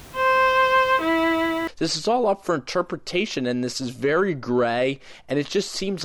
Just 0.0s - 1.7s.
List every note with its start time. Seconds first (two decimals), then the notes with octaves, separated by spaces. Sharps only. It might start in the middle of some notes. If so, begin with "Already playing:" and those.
0.15 C5
1.01 E4